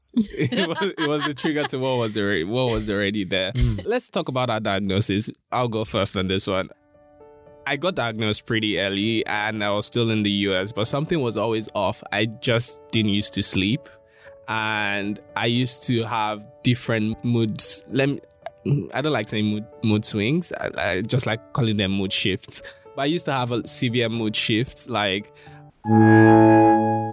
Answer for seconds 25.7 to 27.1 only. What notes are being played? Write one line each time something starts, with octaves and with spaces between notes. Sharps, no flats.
A2 G#5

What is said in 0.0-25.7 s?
it, was, it was the trigger to what was already what was already there. Mm. Let's talk about our diagnosis. I'll go first on this one. I got diagnosed pretty early and I was still in the US, but something was always off. I just didn't used to sleep and I used to have different moods. Let me, I don't like saying mood, mood swings. I, I just like calling them mood shifts. But I used to have a severe mood shifts, like